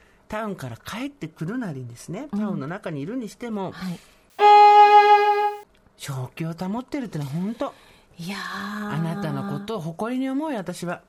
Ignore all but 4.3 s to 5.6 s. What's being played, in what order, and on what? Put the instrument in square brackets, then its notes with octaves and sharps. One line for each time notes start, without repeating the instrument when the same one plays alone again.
[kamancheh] G#4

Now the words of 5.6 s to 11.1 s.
正気を保ってるってのは本当いやー。あなたのことを誇りに思うよ、私は。